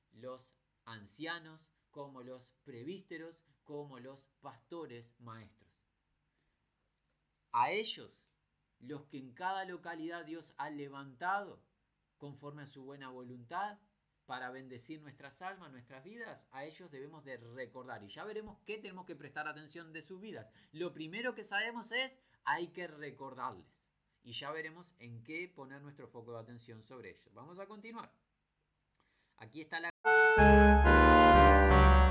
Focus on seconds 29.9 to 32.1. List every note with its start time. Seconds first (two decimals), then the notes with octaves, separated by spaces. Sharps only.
30.06 A4 F#5
30.38 C#2 G#3 G#5
30.85 D#2 F4 B4
31.34 C#2 G2 G4
31.70 C#2 F#3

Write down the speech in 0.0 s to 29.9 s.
los ancianos, como los prevísteros, como los pastores maestros. A ellos, los que en cada localidad Dios ha levantado conforme a su buena voluntad, para bendecir nuestras almas, nuestras vidas, a ellos debemos de recordar. Y ya veremos qué tenemos que prestar atención de sus vidas. Lo primero que sabemos es, hay que recordarles. Y ya veremos en qué poner nuestro foco de atención sobre ellos. Vamos a continuar. Aquí está la